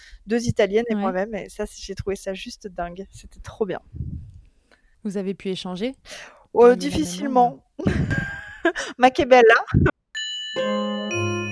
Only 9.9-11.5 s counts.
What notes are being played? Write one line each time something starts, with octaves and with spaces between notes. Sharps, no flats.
A6 F#7
G#3 C5 C#5
G#2 F4 D#7